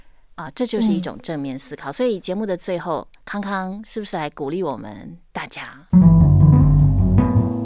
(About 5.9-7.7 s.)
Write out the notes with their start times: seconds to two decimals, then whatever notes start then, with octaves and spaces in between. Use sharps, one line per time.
5.93 F#3
6.01 G1 E3
6.21 F#2 D3
6.40 D3 E3
6.52 B3
6.59 G1 C4
6.79 G1
6.98 F#2
7.18 A2 B3
7.36 A2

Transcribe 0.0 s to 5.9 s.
啊，这就是一种正面思考。所以节目的最后，康康是不是来鼓励我们大家？